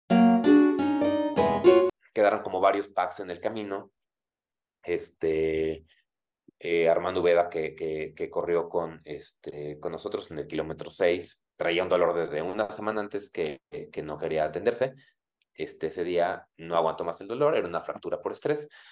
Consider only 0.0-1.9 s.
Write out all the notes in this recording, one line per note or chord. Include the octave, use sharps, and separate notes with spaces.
F#3 A#3 G5
D4 F#4 G#4
C#4 D#4
D#4 D5
E2 C3 G#3 G#4 B4 G#5
F4 F#4 C#5